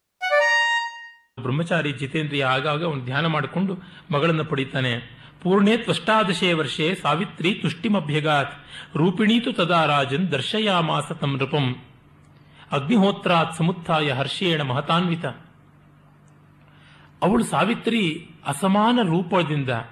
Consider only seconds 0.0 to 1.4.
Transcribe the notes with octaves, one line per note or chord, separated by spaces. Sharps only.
F#5
D5
A#5